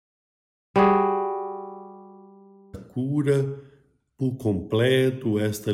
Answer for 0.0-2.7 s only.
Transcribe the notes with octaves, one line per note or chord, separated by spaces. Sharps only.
G3 F#4 G#4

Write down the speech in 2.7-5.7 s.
cura por completo, esta